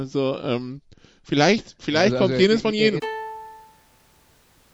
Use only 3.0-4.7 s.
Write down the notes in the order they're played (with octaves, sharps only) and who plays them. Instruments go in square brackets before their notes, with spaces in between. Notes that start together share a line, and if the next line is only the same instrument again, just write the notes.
[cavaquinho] A4 A5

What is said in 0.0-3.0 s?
Also ähm, vielleicht, vielleicht also, kommt also, jenes von jenem.